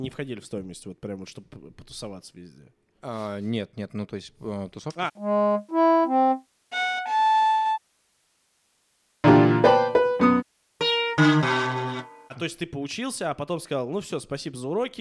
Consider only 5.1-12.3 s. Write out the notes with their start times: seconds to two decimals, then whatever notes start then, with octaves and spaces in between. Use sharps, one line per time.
5.18 G#3
5.71 E4
6.06 C4
6.73 F#5
7.08 A5
9.24 A#2 D3 E3 D4 F4 G4
9.64 B4 C5 D5 G5 A5 B5
9.95 B4
10.20 F#2 B3 D#6
10.81 A#4
11.18 D3
11.43 B2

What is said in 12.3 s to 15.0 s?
А, то есть ты поучился, а потом сказал, ну все, спасибо за уроки,